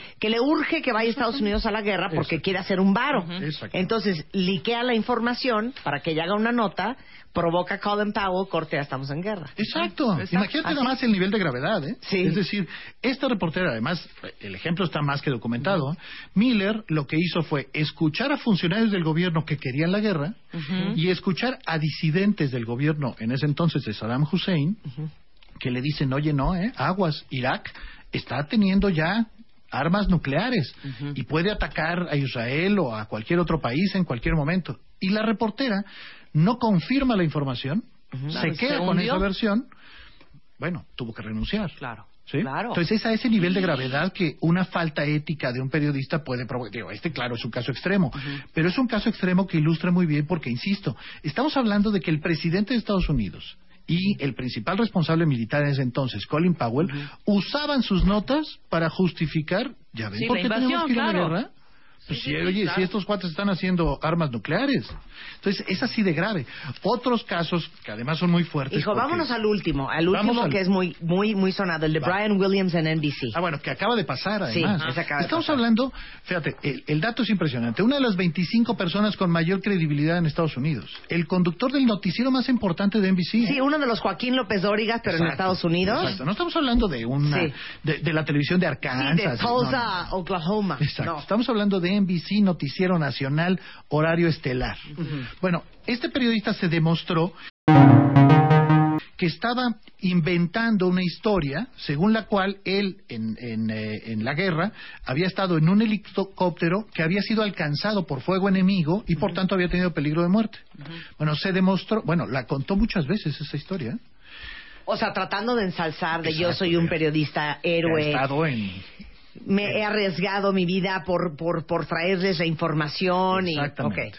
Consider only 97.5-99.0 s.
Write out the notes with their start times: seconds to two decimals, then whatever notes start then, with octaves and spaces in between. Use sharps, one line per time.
97.68 D#3
97.75 C#3
97.81 B2
97.89 A#2
98.16 C#3
98.29 D#3
98.50 D#3
98.69 D#3